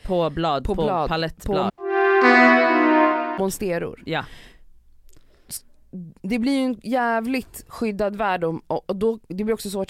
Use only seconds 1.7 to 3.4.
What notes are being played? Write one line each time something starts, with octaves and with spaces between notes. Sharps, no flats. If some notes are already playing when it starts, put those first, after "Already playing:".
F4 G4
B3 E4 F#4
D#4 F4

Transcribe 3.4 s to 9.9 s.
monsteror. ja. Det blir ju en jävligt skyddad värld om, och och då, det blir också svårt